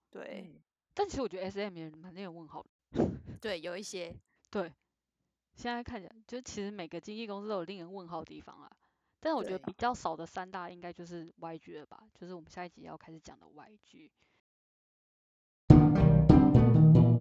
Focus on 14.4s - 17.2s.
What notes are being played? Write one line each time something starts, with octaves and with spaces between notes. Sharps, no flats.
D3 D#3 A#3 B3
B1 D#3 G3
D3 G3 A#3 C4
A#2 A3 B3
D#3
A#2 E3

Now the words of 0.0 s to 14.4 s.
对，但其实我觉得 SM 也蛮令人问号的。对，有一些对。现在看起来，就其实每个经纪公司都有令人问号的地方啊。但是我觉得比较少的三大应该就是 YG 了吧，就是我们下一集要开始讲的 YG，